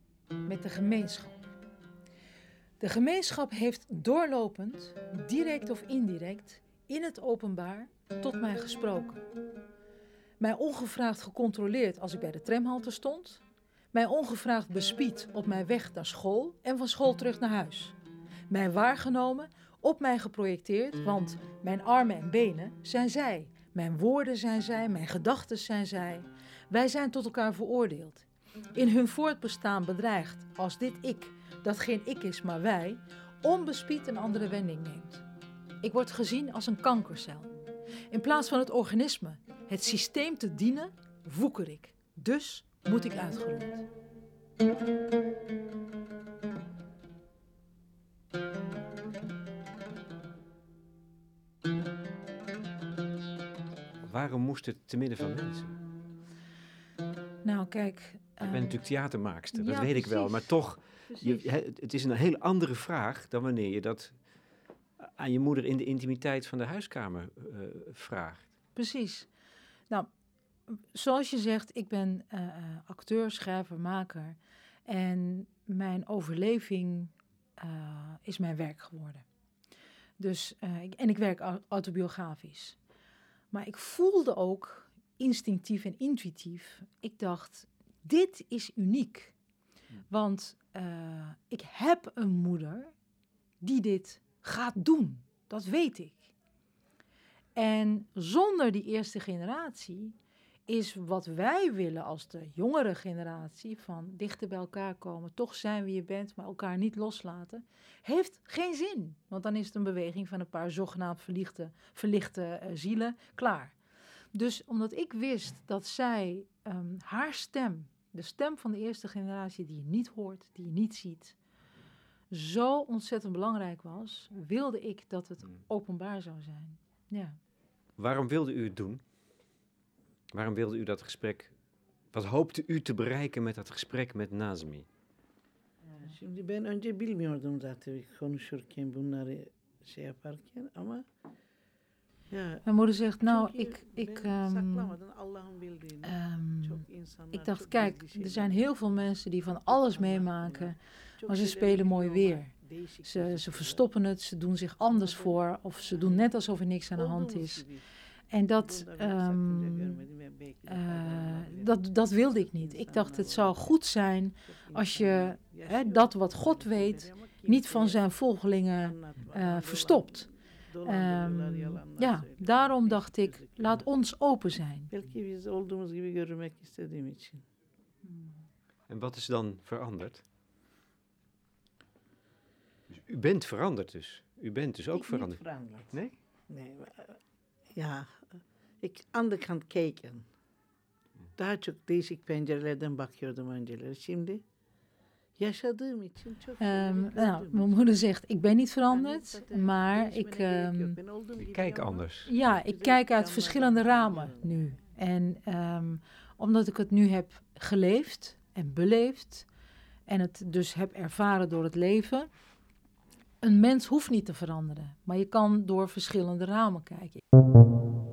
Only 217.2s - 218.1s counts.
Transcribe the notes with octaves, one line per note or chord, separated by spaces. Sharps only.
C3
A#2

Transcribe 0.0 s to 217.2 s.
met de gemeenschap. De gemeenschap heeft doorlopend, direct of indirect, in het openbaar tot mij gesproken. Mij ongevraagd gecontroleerd als ik bij de tramhalte stond. Mij ongevraagd bespied op mijn weg naar school en van school terug naar huis. Mij waargenomen, op mij geprojecteerd, want mijn armen en benen zijn zij. Mijn woorden zijn zij, mijn gedachten zijn zij. Wij zijn tot elkaar veroordeeld. In hun voortbestaan bedreigd als dit ik, dat geen ik is, maar wij, onbespied een andere wending neemt. Ik word gezien als een kankercel. In plaats van het organisme, het systeem te dienen, woeker ik. Dus moet ik uitgeroeid. Waarom moest het te midden van mensen? Nou, kijk. Je ehm, bent natuurlijk theatermaakster, dat ja, weet ik wel. Maar toch, je, het is een hele andere vraag dan wanneer je dat aan je moeder in de intimiteit van de huiskamer eh, vraagt. Precies. Nou, zoals je zegt, ik ben eh, eh, acteur, schrijver, maker. En mijn overleving eh, is mijn werk geworden. Dus, eh, ik, en ik werk au- autobiografisch. Maar ik voelde ook instinctief en intuïtief. Ik dacht, dit is uniek. Want eh, ik heb een moeder die dit gaat doen. Dat weet ik. En zonder die eerste generatie is wat wij willen als de jongere generatie van dichter bij elkaar komen, toch zijn wie je bent, maar elkaar niet loslaten, heeft geen zin. Want dan is het een beweging van een paar zogenaamd verlichte, verlichte eh, zielen, klaar. Dus omdat ik wist dat zij ehm, haar stem, de stem van de eerste generatie die je niet hoort, die je niet ziet, zo ontzettend belangrijk was, wilde ik dat het openbaar zou zijn. Ja. Waarom wilde u het doen? Waarom wilde u dat gesprek? Wat hoopte u te bereiken met dat gesprek met Nazmi? Şimdi ben önce bilmiyordum zaten konuşurken bunları şey yaparken ama ya Mijn moeder zegt, nou, ik, ik, ehm, ehm, çok insanlar ik dacht, kijk, er zijn heel veel mensen die van alles meemaken, maar ze spelen mooi weer. Ze, ze verstoppen het, ze doen zich anders voor, of ze doen net alsof er niks aan de hand is. En dat, ehm, eh, dat, dat wilde ik niet. Ik dacht, het zou goed zijn als je hè, dat wat God weet niet van zijn volgelingen eh, verstopt. Ehm, ja, daarom dacht ik, laat ons open zijn. Için. En wat is dan veranderd? Dus u bent veranderd dus. U bent dus ook Ik veranderd. Niet veranderd. Nee? Nee, eh, ja, eh, ik aan de kant keken. Daha çok değişik pencerelerden bakıyordum önceleri. Şimdi yaşadığım için çok Ehm, nou, mijn moeder zegt, ik ben niet veranderd, zaten maar ik, ehm, olduğum Ik gibi kijk anders. ja, ik kijk uit verschillende ramen nu. En ehm, omdat ik het nu heb geleefd en beleefd en het dus heb ervaren door het leven, een mens hoeft niet te veranderen, maar je kan door verschillende ramen kijken.